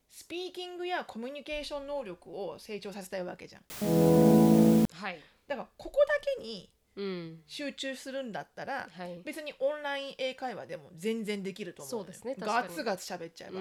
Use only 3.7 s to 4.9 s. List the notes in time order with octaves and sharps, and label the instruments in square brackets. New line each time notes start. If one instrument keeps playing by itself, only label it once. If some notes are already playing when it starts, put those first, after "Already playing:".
[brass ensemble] E2 C#3 E3 B3 [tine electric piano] G#3
[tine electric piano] A3
A3